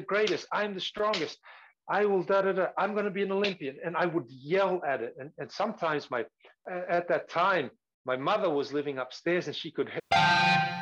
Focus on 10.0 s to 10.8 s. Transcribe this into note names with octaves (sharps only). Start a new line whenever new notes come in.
F5 G5 A5